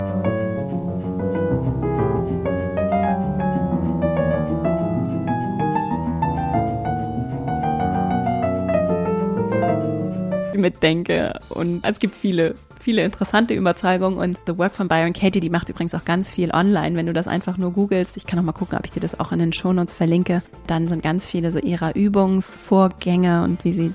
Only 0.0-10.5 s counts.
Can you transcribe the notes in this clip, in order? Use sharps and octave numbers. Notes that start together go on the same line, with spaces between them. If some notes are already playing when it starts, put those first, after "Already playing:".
Already playing: G2 D5
F#3
A2 C#5
F#3
C#3
F3
F#2
F#2
G2 B4
E3 B4
C2
C2
E3 G#4
A2 G4
F2
F2
F#2 C#5
F#2
G3 D#5
G3 F5
G#5
F#3 G5
D2
F#3 G#5
F2
E2
E2
E3 D5
D#2 C#5
D#2 D5
E3
F3 E5
G#2
C3
E3
B2 G#5
G3
D#3 G#5
D#3 A5
E2 A#5
E2
C#2 A5
C#2 G5
A2 F5
A2
D#2 F#5
D#2
C3
C#2
D#2 F#5
D#2 G5
F#2 F#5
F#2 G5
B2 F#5
B2 F5
F#2 E5
F#2
E5
F3 D#5
F3 A4
G3 A4
G3
A2 A#4
A2 C5
F5
D#3 E5
D#3
F#3
F#3
D5